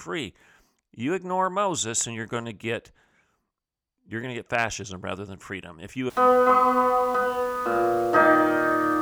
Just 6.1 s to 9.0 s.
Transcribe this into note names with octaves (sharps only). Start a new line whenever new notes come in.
B3
B3 C#6
B3
A#2
D#3 D#4 A#4 D5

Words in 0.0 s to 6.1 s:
free. You ignore Moses, and you're going to get you're going to get fascism rather than freedom. If you